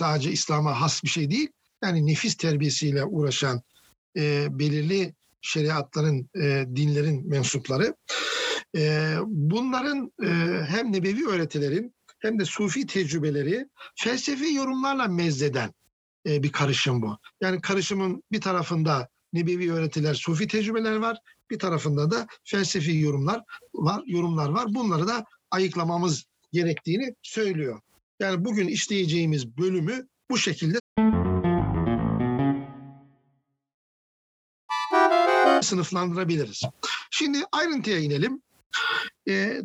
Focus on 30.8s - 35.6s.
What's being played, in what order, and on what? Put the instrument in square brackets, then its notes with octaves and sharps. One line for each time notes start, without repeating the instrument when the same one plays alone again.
[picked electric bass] A3
F2
F#2
F3
G#1
E2
A#2
A1
B2
C#3
[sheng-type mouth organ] A5 B5 D6
E4 F#4 G4 G5
F4 E5 F5
F#4 G#4 C5 F#5 G5
C#4 F4 D#5 F#5 G6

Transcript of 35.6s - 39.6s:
sınıflandırabiliriz. Şimdi ayrıntıya inelim. Ee,